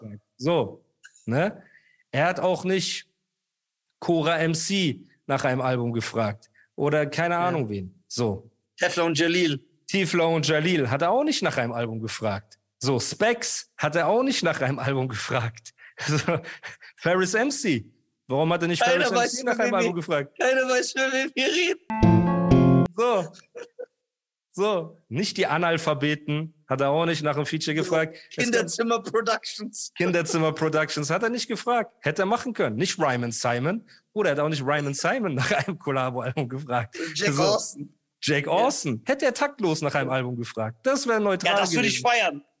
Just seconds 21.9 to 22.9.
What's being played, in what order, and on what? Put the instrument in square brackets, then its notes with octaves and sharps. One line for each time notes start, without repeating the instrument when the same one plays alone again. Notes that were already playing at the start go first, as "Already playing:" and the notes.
Already playing: [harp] A3
[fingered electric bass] A2 [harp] F3
[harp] C#4
[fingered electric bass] C3 [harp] F4